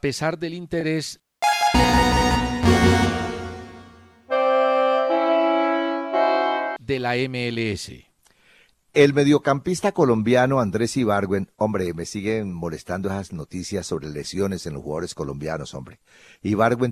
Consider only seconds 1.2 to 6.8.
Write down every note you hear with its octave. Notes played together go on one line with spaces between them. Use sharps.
F5 G#5
B1 B3 A#5
F2 A#3 F#4
C4 C5 D5 E5
C#4 E4
C#4 D#4 E4 F#4 C5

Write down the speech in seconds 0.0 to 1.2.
pesar del interés